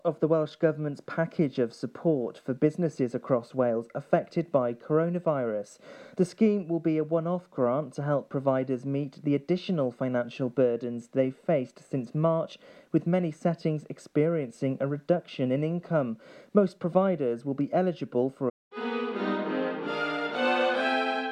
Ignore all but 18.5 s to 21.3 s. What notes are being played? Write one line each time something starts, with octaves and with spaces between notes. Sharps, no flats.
A#3 B3 G#4 B4
G3 G#3 B3 D#4 F4
D#3 F3 G#3 C4
D#3 D4 G#4 A#4 F5
B3 F4 C5 D5 F#5 A5
C4 A4 E5 G5 G#5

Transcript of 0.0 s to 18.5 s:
of the Welsh Government's package of support for businesses across Wales affected by coronavirus. The scheme will be a one off grant to help providers meet the additional financial burdens they've faced since March, with many settings experiencing a reduction in income. Most providers will be eligible for